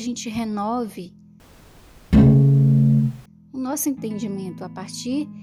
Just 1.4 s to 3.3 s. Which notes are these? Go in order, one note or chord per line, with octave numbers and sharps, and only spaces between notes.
C#3 A3